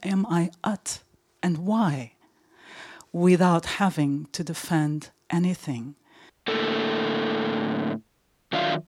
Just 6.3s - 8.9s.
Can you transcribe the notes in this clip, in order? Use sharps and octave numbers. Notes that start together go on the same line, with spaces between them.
A2 D3 A#3 A4
D#3 F#3 D4 F4 E5 F5